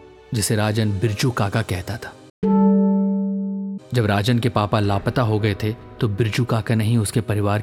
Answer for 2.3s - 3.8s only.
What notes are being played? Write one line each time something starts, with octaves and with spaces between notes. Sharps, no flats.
G3 A4